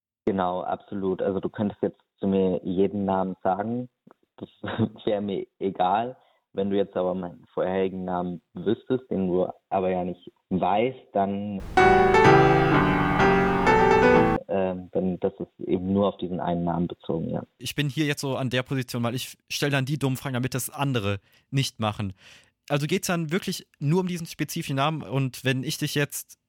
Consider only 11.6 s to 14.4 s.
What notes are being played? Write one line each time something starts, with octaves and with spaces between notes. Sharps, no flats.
A1 A2 G3 F#4 F#5
A4
C#2 C#3 E3 G4
G1 F#2 D3
F#1 F#2 C#3 G4
E1 E2 B2 F#3 A4
G4
A4
B3 B4
A2 E3 A3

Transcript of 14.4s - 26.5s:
äh, dann das ist eben nur auf diesen einen Namen bezogen, ja. Ich bin hier jetzt so an der Position, weil ich stelle dann die dummen Fragen, damit das andere nicht machen. Also geht es dann wirklich nur um diesen spezifischen Namen und wenn ich dich jetzt